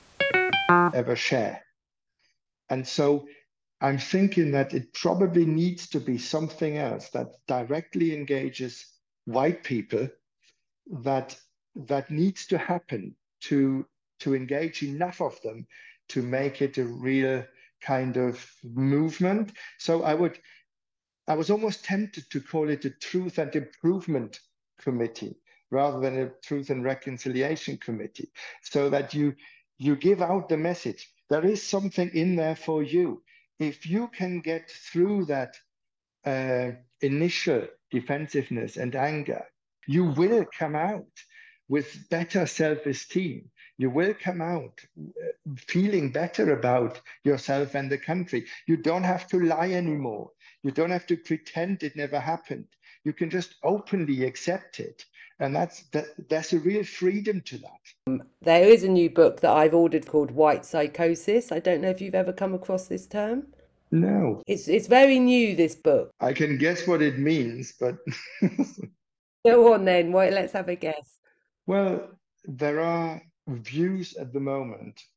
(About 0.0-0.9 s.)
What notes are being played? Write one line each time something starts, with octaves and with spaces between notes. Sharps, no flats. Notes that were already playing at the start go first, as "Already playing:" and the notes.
C#5
F#4
G5
F3